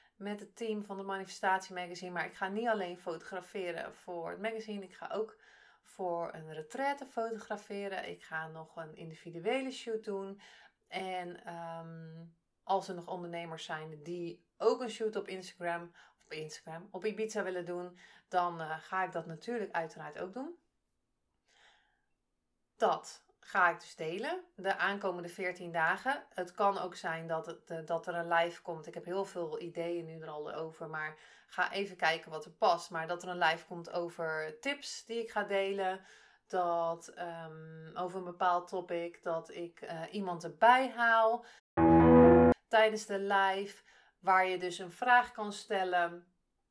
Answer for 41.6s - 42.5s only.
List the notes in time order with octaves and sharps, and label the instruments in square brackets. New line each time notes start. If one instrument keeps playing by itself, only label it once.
[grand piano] E2
B3
F4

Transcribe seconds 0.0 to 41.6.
met het team van de Manifestatie Magazine. Maar ik ga niet alleen fotograferen voor het magazine. Ik ga ook voor een retraite fotograferen. Ik ga nog een individuele shoot doen. En um, als er nog ondernemers zijn die ook een shoot op Instagram, op Instagram, op Ibiza willen doen, dan uh, ga ik dat natuurlijk uiteraard ook doen. Dat ga ik dus delen de aankomende 14 dagen. Het kan ook zijn dat, het, eh, dat er een live komt. Ik heb heel veel ideeën nu er al over, maar ga even kijken wat er past. Maar dat er een live komt over tips die ik ga delen. Dat um, over een bepaald topic, dat ik uh, iemand erbij haal